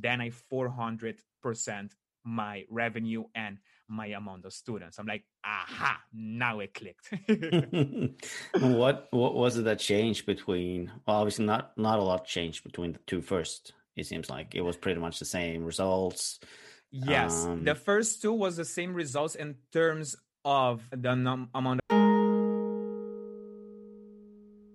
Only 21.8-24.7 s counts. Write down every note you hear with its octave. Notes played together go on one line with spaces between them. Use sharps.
G#3 A#4